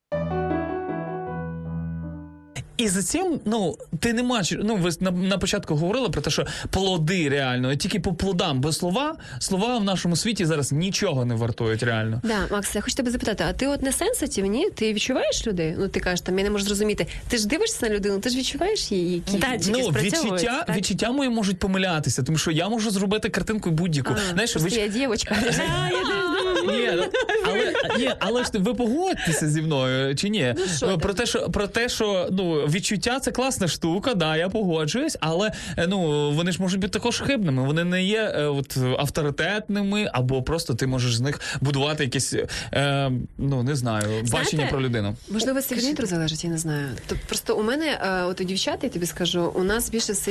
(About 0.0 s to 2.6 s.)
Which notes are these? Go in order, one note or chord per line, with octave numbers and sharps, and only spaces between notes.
E2 D5
F#4
D4 E4
F#4
E3 E4
F#4
E2 B4
E2
D4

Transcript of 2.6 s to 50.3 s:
І за цим, ну, ти не маєш. Ну, ви на, на початку говорили про те, що плоди реально, тільки по плодам, бо слова, слова в нашому світі зараз нічого не вартують реально. Да, Макс, я хочу тебе запитати, а ти от не сенситив, ні? Ти відчуваєш людей? Ну ти кажеш, там я не можу зрозуміти. Ти ж дивишся на людину, ти ж відчуваєш її, які Ну, відчуття, так? відчуття мої можуть помилятися, тому що я можу зробити картинку будь-яку. А, Знаєш, просто я дівчинка. Ні, ні, але ж ви погодьтеся зі мною чи ні? що про те, що про те, що ну відчуття це класна штука, да, я погоджуюсь, але е, ну вони ж можуть бути також хибними. Вони не є е, от авторитетними, або просто ти можеш з них будувати якесь, е, ну не знаю, бачення про людину. Можливо, це від вітру залежить, я не знаю. Тобто просто у мене, е, от у дівчат, я тобі скажу, у нас більше все